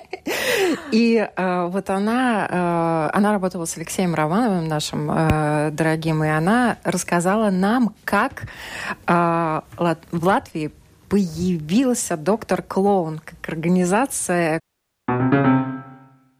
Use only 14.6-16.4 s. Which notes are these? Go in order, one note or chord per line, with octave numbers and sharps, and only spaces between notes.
B2
C3
C#3
C3